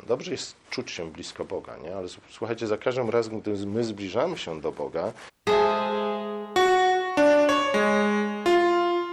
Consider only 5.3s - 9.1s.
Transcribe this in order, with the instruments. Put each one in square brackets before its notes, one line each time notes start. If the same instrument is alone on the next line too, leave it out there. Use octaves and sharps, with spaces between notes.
[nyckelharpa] G#3 [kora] G#4 [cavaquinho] A4 C5 E5
[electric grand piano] F#4
D4
C#5
G#3
F4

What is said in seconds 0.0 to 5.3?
Dobrze jest czuć się blisko Boga, nie? ale słuchajcie, za każdym razem, gdy my zbliżamy się do Boga,